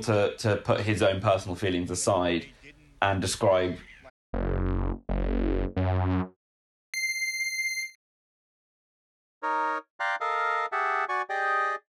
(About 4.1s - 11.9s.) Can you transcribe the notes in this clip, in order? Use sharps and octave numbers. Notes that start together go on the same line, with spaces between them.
F#1
F#1
F#2
C7
D#4 A#4 C#5
D5 F5 G5 A#5 C6 F#6
A4 A#4 D#5 F5
G4 G#4 E5 F#5 A5
F#4 D5 G#5 C#6
G4 G#4 D5 D#5 G5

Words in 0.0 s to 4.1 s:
to, to put his own personal feelings aside and describe